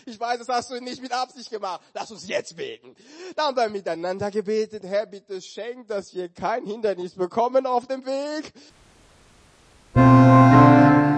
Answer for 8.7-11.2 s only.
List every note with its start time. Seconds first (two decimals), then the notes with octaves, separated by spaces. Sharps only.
9.96 B2 A3 C4 F4 C5
10.50 D3